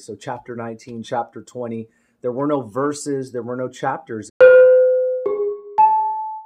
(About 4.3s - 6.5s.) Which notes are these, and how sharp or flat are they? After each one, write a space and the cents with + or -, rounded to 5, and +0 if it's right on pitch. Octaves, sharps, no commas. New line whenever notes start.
C5 -45
G#4 -20
A5 -15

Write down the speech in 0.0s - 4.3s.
So, chapter 19, chapter 20, there were no verses, there were no chapters.